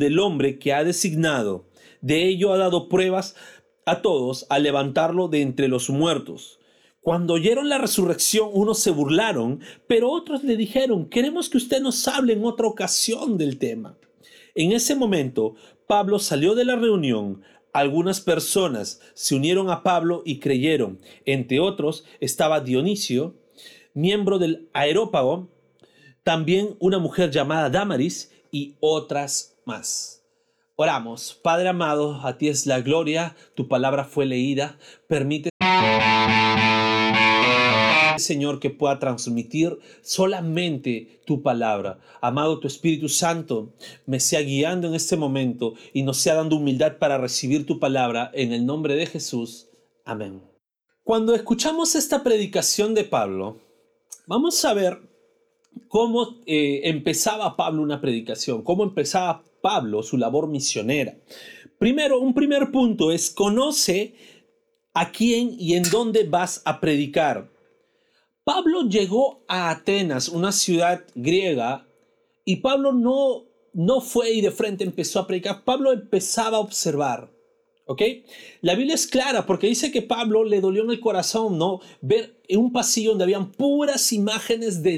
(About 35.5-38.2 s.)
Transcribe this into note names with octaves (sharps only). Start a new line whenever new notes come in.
F#3
A2
A2
A2
A2
A2
B2
A2
D#3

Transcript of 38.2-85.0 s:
Señor que pueda transmitir solamente tu palabra. Amado, tu Espíritu Santo me sea guiando en este momento y nos sea dando humildad para recibir tu palabra en el nombre de Jesús. Amén. Cuando escuchamos esta predicación de Pablo, vamos a ver cómo eh, empezaba Pablo una predicación, cómo empezaba Pablo su labor misionera. Primero, un primer punto es conoce a quién y en dónde vas a predicar. Pablo llegó a Atenas, una ciudad griega, y Pablo no, no fue y de frente empezó a predicar. Pablo empezaba a observar. La Biblia es clara porque dice que Pablo le dolió en el corazón, ¿no? Ver en un pasillo donde habían puras imágenes de